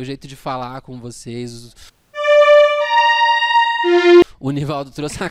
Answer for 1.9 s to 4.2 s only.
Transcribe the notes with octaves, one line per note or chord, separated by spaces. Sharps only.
D5
A#5
F4